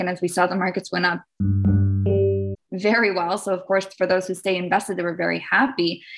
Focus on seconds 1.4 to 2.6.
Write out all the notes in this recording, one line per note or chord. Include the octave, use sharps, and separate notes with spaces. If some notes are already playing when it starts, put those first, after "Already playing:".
Already playing: G2
G2
G3